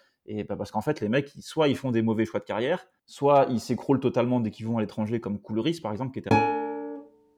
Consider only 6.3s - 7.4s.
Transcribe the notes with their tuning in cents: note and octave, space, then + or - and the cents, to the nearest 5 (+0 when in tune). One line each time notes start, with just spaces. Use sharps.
D4 -20 A#4 -45 G#5 +15